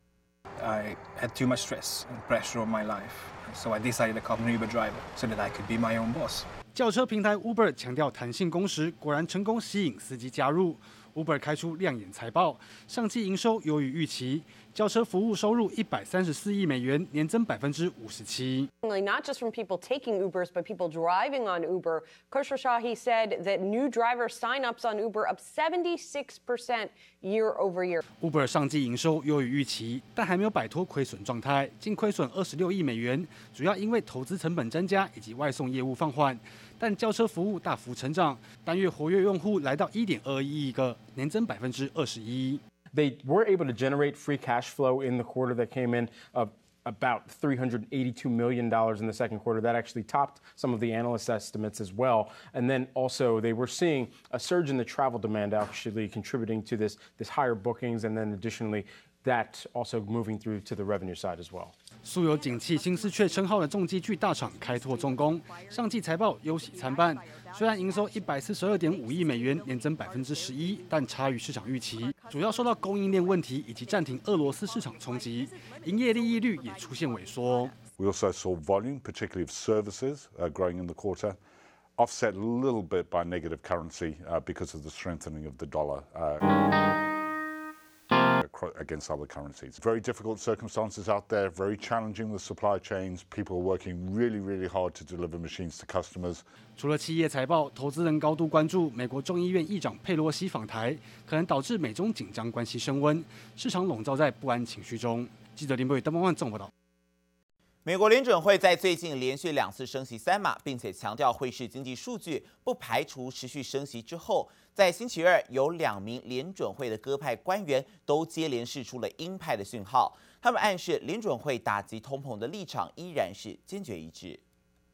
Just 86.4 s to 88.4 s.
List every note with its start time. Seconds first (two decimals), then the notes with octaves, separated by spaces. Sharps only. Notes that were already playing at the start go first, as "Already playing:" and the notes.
Already playing: G2 D#3 G#3
86.49 C#4
86.72 D#4
88.11 C3 F3 A#3 F4